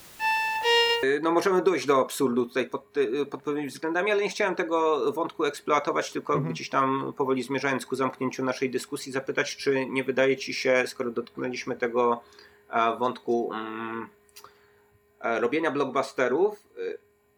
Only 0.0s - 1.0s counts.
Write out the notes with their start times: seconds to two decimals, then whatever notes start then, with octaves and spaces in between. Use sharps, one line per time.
0.21 A5
0.63 A#4